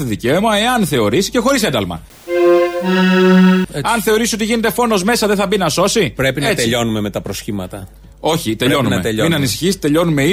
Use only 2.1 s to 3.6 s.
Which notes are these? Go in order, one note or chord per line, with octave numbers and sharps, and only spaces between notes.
F4 C5
F#3 A#5 E6 F#6 G#6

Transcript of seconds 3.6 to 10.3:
Αν θεωρήσει ότι γίνεται φόνος μέσα, δεν θα μπει να σώσει. Πρέπει να Έτσι. τελειώνουμε με τα προσχήματα. Όχι, τελειώνουμε. να τελειώνουμε. Μην ανησυχείς, τελειώνουμε ήδη.